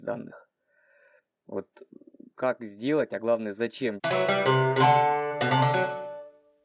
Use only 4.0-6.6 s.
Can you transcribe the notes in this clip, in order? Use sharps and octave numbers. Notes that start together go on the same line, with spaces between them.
E3
F#3 E4 B4 E5
G3
C3
C3
D3 D5 F#5 A5 C6
B2
C3 D5 A5 D6
D3
F#3